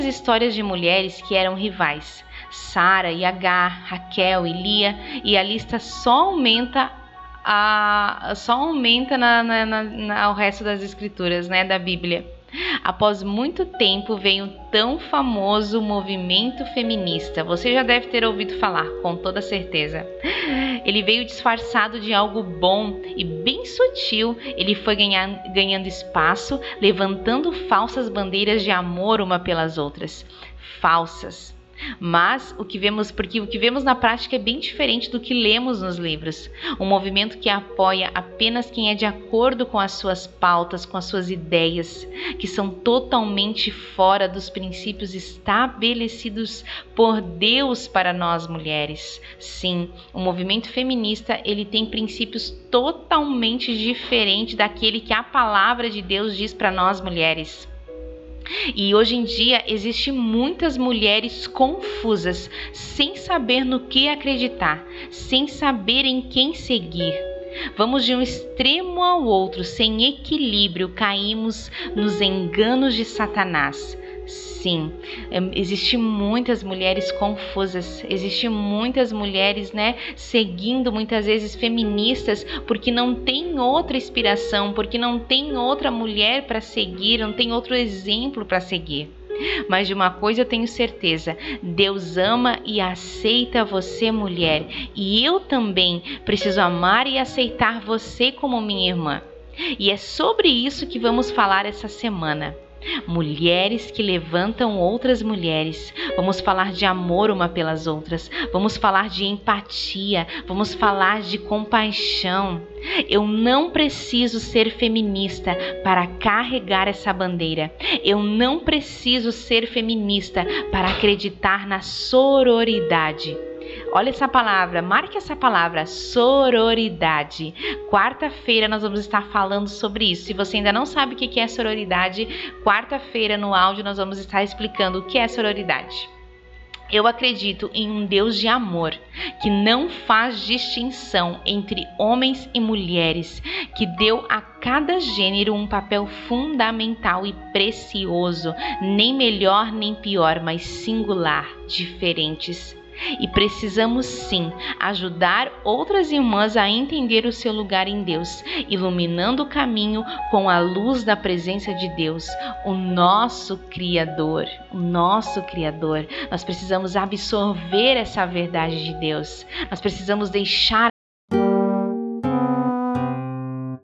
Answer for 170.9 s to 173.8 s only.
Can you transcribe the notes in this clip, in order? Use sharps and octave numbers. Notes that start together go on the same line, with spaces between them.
G3 A#3 G4
C#3 B3 C4
C3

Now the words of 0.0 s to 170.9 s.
histórias de mulheres que eram rivais, Sara e Agar, Raquel e Lia, e a lista só aumenta a, só aumenta na, na, na, ao resto das escrituras, né, da Bíblia. Após muito tempo veio o tão famoso movimento feminista. Você já deve ter ouvido falar, com toda certeza. Ele veio disfarçado de algo bom e bem sutil. Ele foi ganhar, ganhando espaço, levantando falsas bandeiras de amor uma pelas outras. Falsas mas o que vemos, porque o que vemos na prática é bem diferente do que lemos nos livros. Um movimento que apoia apenas quem é de acordo com as suas pautas, com as suas ideias, que são totalmente fora dos princípios estabelecidos por Deus para nós mulheres. Sim, o movimento feminista, ele tem princípios totalmente diferentes daquele que a palavra de Deus diz para nós mulheres. E hoje em dia existem muitas mulheres confusas, sem saber no que acreditar, sem saber em quem seguir. Vamos de um extremo ao outro, sem equilíbrio, caímos nos enganos de Satanás. Sim, existem muitas mulheres confusas, existem muitas mulheres, né, seguindo muitas vezes feministas porque não tem outra inspiração, porque não tem outra mulher para seguir, não tem outro exemplo para seguir. Mas de uma coisa eu tenho certeza: Deus ama e aceita você, mulher, e eu também preciso amar e aceitar você como minha irmã. E é sobre isso que vamos falar essa semana. Mulheres que levantam outras mulheres. Vamos falar de amor uma pelas outras. Vamos falar de empatia. Vamos falar de compaixão. Eu não preciso ser feminista para carregar essa bandeira. Eu não preciso ser feminista para acreditar na sororidade. Olha essa palavra, marque essa palavra, sororidade. Quarta-feira nós vamos estar falando sobre isso. Se você ainda não sabe o que é sororidade, quarta-feira no áudio nós vamos estar explicando o que é sororidade. Eu acredito em um Deus de amor que não faz distinção entre homens e mulheres, que deu a cada gênero um papel fundamental e precioso, nem melhor nem pior, mas singular, diferentes e precisamos sim ajudar outras irmãs a entender o seu lugar em Deus, iluminando o caminho com a luz da presença de Deus, o nosso Criador. O nosso Criador. Nós precisamos absorver essa verdade de Deus. Nós precisamos deixar